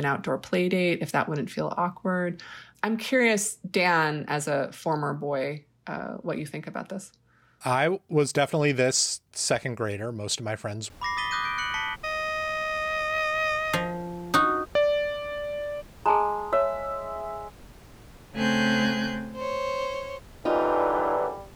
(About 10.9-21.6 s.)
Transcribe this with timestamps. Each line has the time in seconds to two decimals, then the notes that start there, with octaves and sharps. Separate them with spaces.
11.01 B5 D6 A#6 C7
11.17 D#6 A6 B6 D#7 G7
11.31 D6 D#6 F#6 G6 A#6 D#7
11.44 G6 D7
11.58 F#6 C#7 F#7
11.74 A5 B6 C#7 G7
12.04 D#5
13.73 F3
14.34 D#4 F#4
14.75 D5
16.06 G#3 G#4 A5 A#5
16.53 C#5 E5
18.34 C#3 A3 C4 G#5 F#6 G6
19.34 C5 C#5
20.45 F#2 D3 E3 G3 D#4 F4 B4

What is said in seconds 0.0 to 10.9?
outdoor play date if that wouldn't feel awkward. I'm curious, Dan, as a former boy, uh, what you think about this. I was definitely this second grader. Most of my friends